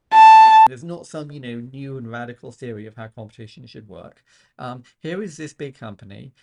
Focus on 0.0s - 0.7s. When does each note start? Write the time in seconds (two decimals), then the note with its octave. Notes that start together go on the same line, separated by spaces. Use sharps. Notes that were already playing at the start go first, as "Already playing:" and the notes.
0.13 A5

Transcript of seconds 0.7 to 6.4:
There's not some you know new and radical theory of how competition should work. Um, here is this big company.